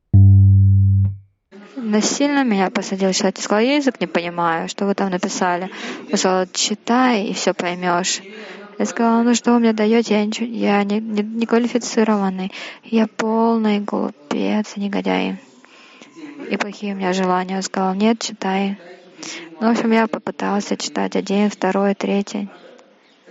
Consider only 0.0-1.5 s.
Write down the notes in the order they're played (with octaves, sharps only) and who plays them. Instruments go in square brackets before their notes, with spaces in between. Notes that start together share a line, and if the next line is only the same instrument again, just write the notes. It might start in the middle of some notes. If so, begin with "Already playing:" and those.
[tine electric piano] G2